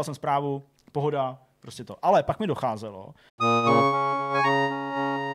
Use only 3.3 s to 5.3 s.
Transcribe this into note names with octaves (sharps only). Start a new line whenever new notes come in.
A#2 D#6
C#3 C#6
C#4
C#3
G#5
C#3 A#5
C#4
C#3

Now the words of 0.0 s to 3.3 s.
jsem zprávu, pohoda, prostě to. Ale pak mi docházelo,